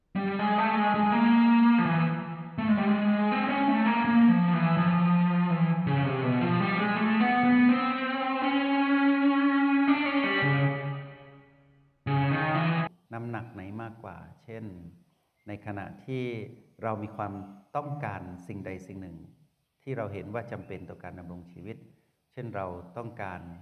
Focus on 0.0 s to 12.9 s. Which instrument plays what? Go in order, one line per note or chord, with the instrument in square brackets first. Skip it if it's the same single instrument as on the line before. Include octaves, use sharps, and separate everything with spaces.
[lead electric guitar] G3
G#3
A3
G#3
G#3
A#3
F3
E3
A3
G#3
G3
G#3
C4
C#4
A3
A#3
A#3
F3
E3
F3
E3
C#3
C3
B2
F3
G3
G#3
A3
B3
B3
C4
C#4
D4
C#4
G3
C#3
C#3
D#3
E3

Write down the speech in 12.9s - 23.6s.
น้ำหนักไหนมากกว่า เช่นในขณะที่เรามีความต้องการสิ่งใดสิ่งหนึ่งที่เราเห็นว่าจำเป็นต่อการดำรงชีวิตช่นเราต้องการ